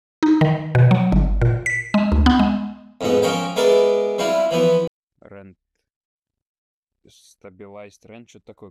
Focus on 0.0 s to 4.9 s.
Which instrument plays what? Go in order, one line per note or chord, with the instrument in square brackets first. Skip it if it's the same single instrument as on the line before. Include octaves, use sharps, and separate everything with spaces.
[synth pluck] D#4
D#3
B2
F#3
G1
A#2
B6
G#3
D2
B3
G#3
[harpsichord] F2 G#2 B3
F3 C#4 A#4 D#5 G5
G#3 B3 A#4 D5 E5
G3 C4 E4 F4
E3 F3 B3